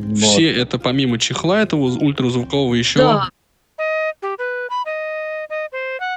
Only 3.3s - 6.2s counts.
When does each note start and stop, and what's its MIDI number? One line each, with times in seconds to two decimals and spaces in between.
3.78 4.09 75
4.22 4.34 67
4.39 4.67 71
4.70 4.82 83
4.86 5.45 75
5.50 5.66 75
5.72 5.99 72
6.00 6.14 78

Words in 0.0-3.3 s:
Ну, все это помимо чехла этого ультразвукового еще Да.